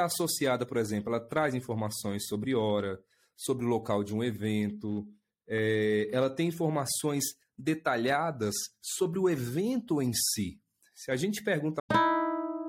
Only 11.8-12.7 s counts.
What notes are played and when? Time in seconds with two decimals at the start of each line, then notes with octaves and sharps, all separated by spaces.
11.90 D#4 E4